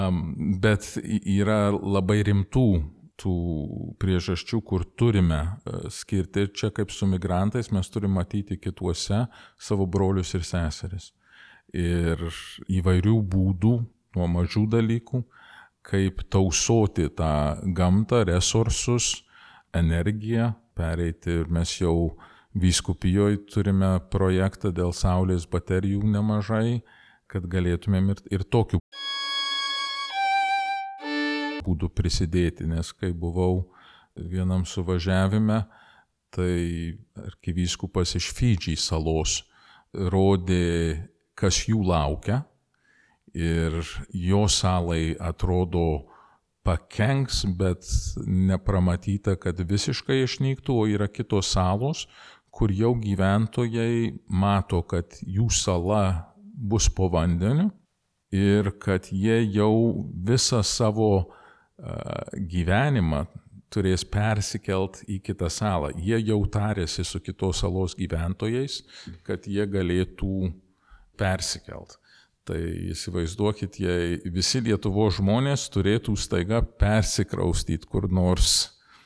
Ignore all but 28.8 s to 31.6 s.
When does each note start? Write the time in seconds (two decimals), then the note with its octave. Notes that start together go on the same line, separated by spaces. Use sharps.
28.98 C#6 G#6
30.13 G5
31.02 D4 A4